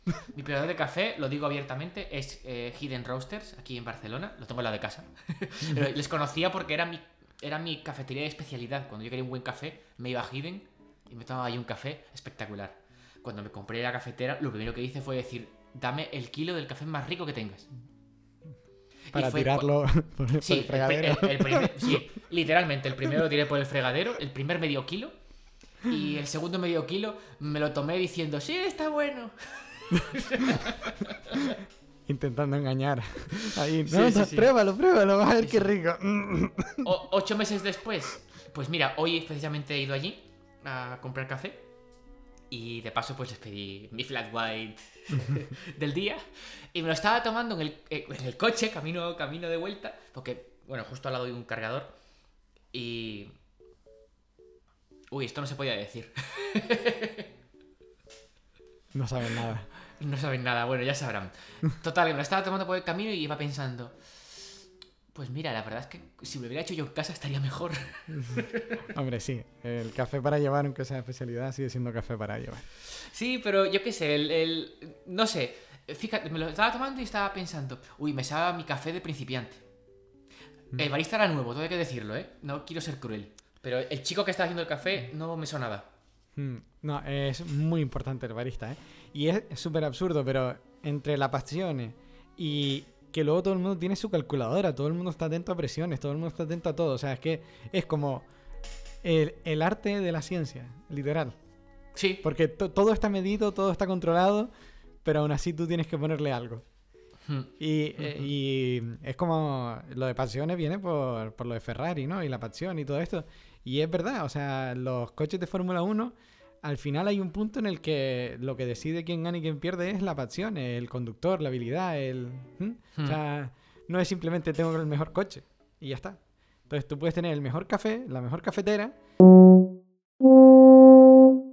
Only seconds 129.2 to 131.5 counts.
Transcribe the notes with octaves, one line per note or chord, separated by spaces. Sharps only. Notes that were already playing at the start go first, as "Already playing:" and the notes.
Already playing: F#3
C4